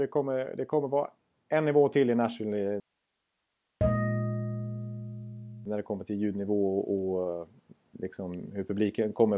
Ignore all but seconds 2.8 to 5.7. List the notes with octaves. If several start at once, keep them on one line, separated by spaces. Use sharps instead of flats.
A#2 G#3 D#5